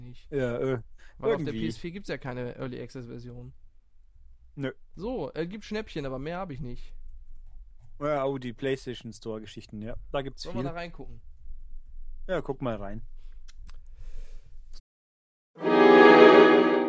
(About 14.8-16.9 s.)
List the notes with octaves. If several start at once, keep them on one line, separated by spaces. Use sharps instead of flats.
E3 F#3 B3 D#4 G4 G#4